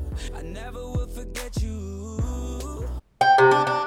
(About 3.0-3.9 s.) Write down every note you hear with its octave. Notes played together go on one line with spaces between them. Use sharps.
G5
C3
D4
D4